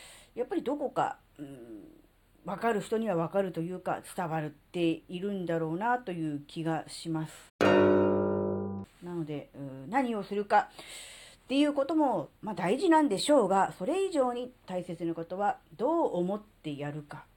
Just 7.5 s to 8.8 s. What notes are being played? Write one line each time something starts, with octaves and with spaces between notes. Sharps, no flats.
G#1 G2 A#5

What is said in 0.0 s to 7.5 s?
やっぱりどこか、うん分かる人には分かるというか伝わっているんだろうなという気がします。